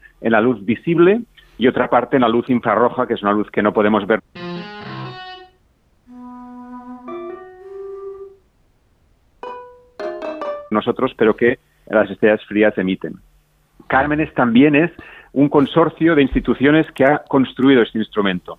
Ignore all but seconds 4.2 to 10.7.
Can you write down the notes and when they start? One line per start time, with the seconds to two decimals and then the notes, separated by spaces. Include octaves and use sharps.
4.36 F3
4.56 G#3
4.81 C2 G2
5.05 F#4
6.07 B3
7.08 F4 E5 D6
7.30 F#4
7.60 G4
9.43 B4
9.99 G#3 F4
10.22 D#4 E5
10.41 D5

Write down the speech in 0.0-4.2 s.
en la luz visible y otra parte en la luz infrarroja, que es una luz que no podemos ver